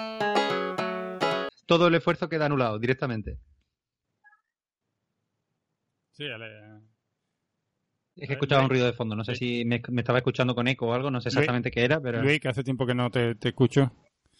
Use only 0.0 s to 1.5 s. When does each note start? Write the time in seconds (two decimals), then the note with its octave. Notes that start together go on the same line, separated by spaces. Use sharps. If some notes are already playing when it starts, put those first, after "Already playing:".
Already playing: A3
0.20 G#3
0.35 C#4 G#4 B4
0.50 F#3
0.78 F#3 A3
1.21 E3 C#4 G#4 B4
1.31 F#3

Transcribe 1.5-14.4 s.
todo el esfuerzo queda anulado directamente. Sí, Ale- Es que escuchaba un ruido de fondo. No sé si me, me estaba escuchando con eco o algo. No sé exactamente qué era, pero. Luis, que hace tiempo que no te, te escucho.